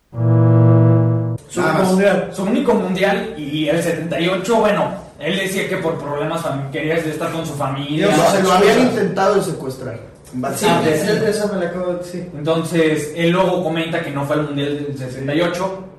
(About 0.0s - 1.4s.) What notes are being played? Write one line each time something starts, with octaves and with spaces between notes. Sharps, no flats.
A#2 E3